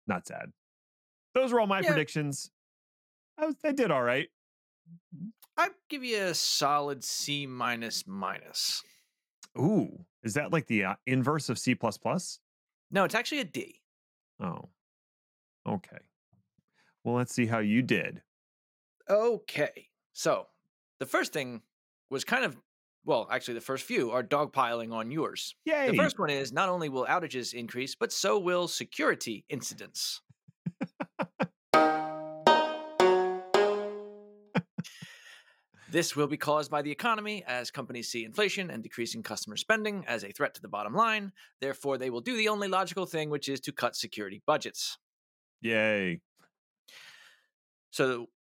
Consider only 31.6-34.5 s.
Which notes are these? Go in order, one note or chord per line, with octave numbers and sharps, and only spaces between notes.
D#3
D#4
F#3
G#3